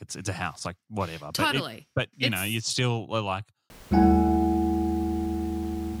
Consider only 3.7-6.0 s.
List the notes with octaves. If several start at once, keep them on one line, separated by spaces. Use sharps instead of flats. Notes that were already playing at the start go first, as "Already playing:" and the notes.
D#2 G3 A3 E4 F#5 G#5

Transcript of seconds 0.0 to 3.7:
it's it's a house, like whatever. But it- Totally. but you know, It's- you still are like,